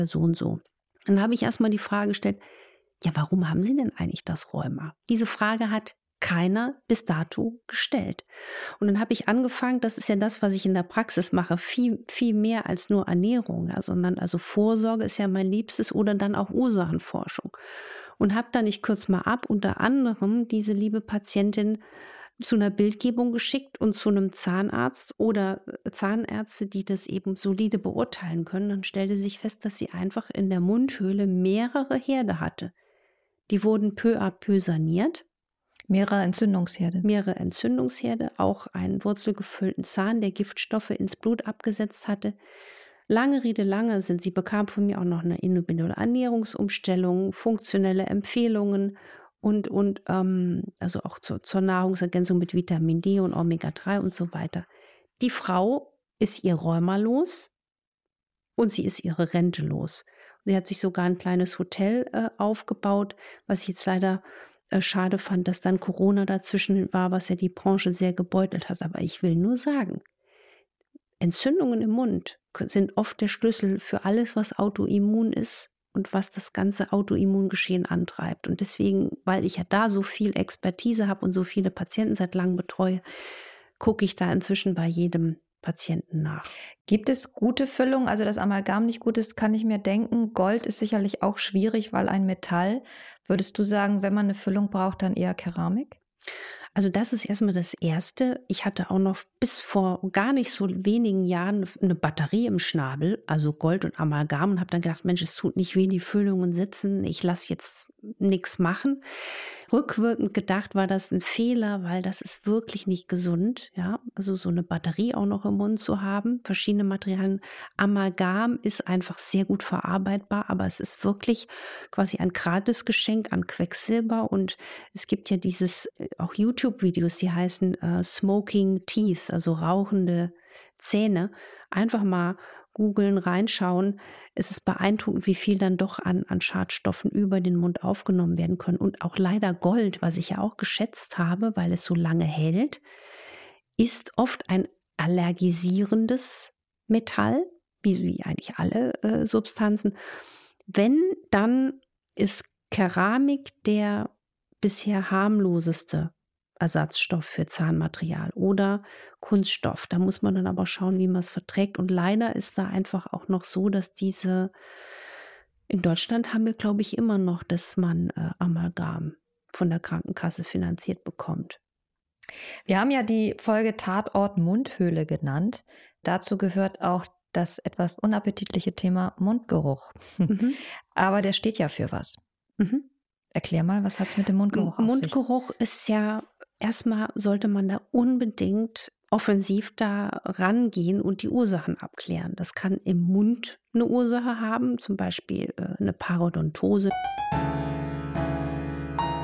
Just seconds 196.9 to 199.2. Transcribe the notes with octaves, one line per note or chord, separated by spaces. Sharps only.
F#5
G5
G#5
D2 C#3 E3 A5
D2 C#3 E3
C#3 E3 A#5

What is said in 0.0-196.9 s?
ja so und so. Dann habe ich erstmal die Frage gestellt, ja, warum haben Sie denn eigentlich das Rheuma? Diese Frage hat keiner bis dato gestellt. Und dann habe ich angefangen, das ist ja das, was ich in der Praxis mache, viel, viel mehr als nur Ernährung, ja, sondern also Vorsorge ist ja mein Liebstes oder dann auch Ursachenforschung. Und habe dann, ich kürze mal ab, unter anderem diese liebe Patientin zu einer Bildgebung geschickt und zu einem Zahnarzt oder äh, Zahnärzte, die das eben solide beurteilen können. Dann stellte sich fest, dass sie einfach in der Mundhöhle mehrere Herde hatte. Die wurden peu à peu saniert Mehrere Entzündungsherde. Mehrere Entzündungsherde, auch einen wurzelgefüllten Zahn, der Giftstoffe ins Blut abgesetzt hatte. Lange Rede, lange sind sie bekam von mir auch noch eine individuelle Ernährungsumstellung, funktionelle Empfehlungen und, und ähm, also auch zur, zur Nahrungsergänzung mit Vitamin D und Omega-3 und so weiter. Die Frau ist ihr Rheuma los und sie ist ihre Rente los. Sie hat sich sogar ein kleines Hotel äh, aufgebaut, was ich jetzt leider äh, schade fand, dass dann Corona dazwischen war, was ja die Branche sehr gebeutelt hat. Aber ich will nur sagen, Entzündungen im Mund sind oft der Schlüssel für alles, was autoimmun ist und was das ganze Autoimmungeschehen antreibt. Und deswegen, weil ich ja da so viel Expertise habe und so viele Patienten seit langem betreue, gucke ich da inzwischen bei jedem Patienten nach. Gibt es gute Füllung? Also das Amalgam nicht gut ist, kann ich mir denken. Gold ist sicherlich auch schwierig, weil ein Metall. Würdest du sagen, wenn man eine Füllung braucht, dann eher Keramik? Also das ist erstmal das Erste. Ich hatte auch noch bis vor gar nicht so wenigen Jahren eine Batterie im Schnabel, also Gold und Amalgam und habe dann gedacht, Mensch, es tut nicht weh, die Füllungen sitzen, ich lasse jetzt nichts machen. Rückwirkend gedacht war das ein Fehler, weil das ist wirklich nicht gesund, ja. Also so eine Batterie auch noch im Mund zu haben, verschiedene Materialien. Amalgam ist einfach sehr gut verarbeitbar, aber es ist wirklich quasi ein Gratisgeschenk an Quecksilber und es gibt ja dieses äh, auch YouTube-Videos, die heißen äh, Smoking Teeth, also rauchende Zähne. Einfach mal googeln, reinschauen. Es ist beeindruckend, wie viel dann doch an, an Schadstoffen über den Mund aufgenommen werden können. Und auch leider Gold, was ich ja auch geschätzt habe, weil es so lange hält, ist oft ein allergisierendes Metall, wie, wie eigentlich alle äh, Substanzen. Wenn, dann ist Keramik der bisher harmloseste Ersatzstoff für Zahnmaterial oder Kunststoff. Da muss man dann aber schauen, wie man es verträgt. Und leider ist da einfach auch noch so, dass diese, in Deutschland haben wir, glaube ich, immer noch, dass man äh, Amalgam von der Krankenkasse finanziert bekommt. Wir haben ja die Folge Tatort Mundhöhle genannt. Dazu gehört auch das etwas unappetitliche Thema Mundgeruch. Mhm. Aber der steht ja für was. Mhm. Erklär mal, was hat es mit dem Mundgeruch Mundgeruch ist ja erstmal sollte man da unbedingt offensiv da rangehen und die Ursachen abklären. Das kann im Mund eine Ursache haben, zum Beispiel äh, eine Parodontose,